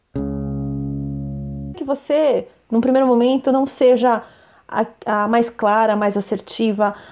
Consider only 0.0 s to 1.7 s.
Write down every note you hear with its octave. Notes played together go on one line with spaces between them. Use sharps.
C#2 C#3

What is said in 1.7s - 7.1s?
que você, num primeiro momento, não seja a, a mais clara, a mais assertiva,